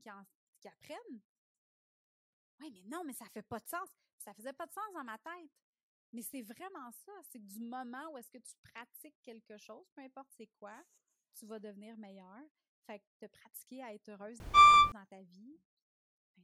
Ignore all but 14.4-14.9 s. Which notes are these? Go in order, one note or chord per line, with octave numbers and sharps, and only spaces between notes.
D6